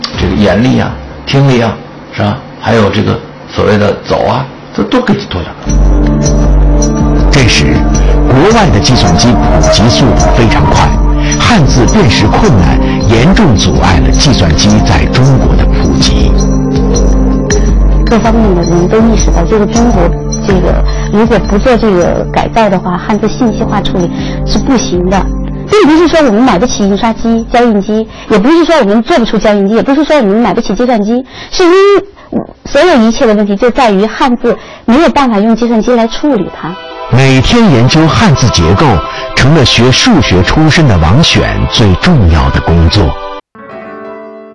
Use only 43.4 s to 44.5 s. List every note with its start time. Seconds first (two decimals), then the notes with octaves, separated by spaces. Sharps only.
43.55 A3 C#4
43.69 F#4 G4 D#5 E5
43.82 A3 D4
44.03 G4 E5 B5